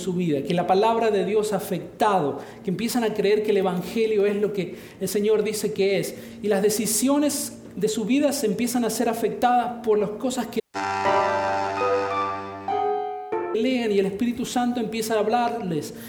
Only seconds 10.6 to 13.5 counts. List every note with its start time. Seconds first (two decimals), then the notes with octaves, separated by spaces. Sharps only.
10.75 G2
11.05 D2 G4 D5 D#5 A#5 B5
11.77 B4 D#6
12.11 D6
12.68 G#4 F#5 G5
13.32 F4 A4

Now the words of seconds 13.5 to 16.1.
leen y el Espíritu Santo empieza a hablarles,